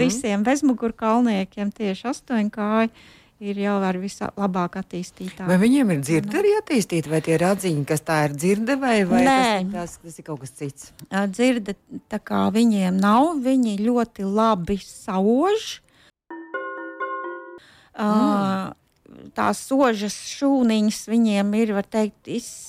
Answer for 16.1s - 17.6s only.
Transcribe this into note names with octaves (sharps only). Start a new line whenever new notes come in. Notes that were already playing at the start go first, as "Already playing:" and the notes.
E4
G4 C5
E4
G4 C5
F4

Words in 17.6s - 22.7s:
Mm. Tās sožas šūniņas viņiem ir, var teikt, iz,